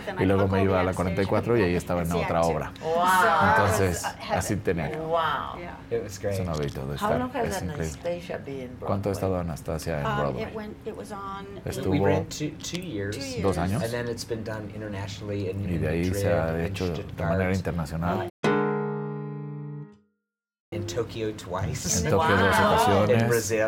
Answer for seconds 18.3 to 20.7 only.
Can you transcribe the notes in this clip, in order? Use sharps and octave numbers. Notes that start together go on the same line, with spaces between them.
D3 G#3 A#4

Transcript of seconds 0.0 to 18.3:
y luego me iba a la 44 y ahí estaba en la otra obra. Entonces, así tenía que. Es un hábito de estar. Es increíble. ¿Cuánto ha estado Anastasia en Broadway? Estuvo dos años. Y de ahí se ha hecho hecho de manera internacional.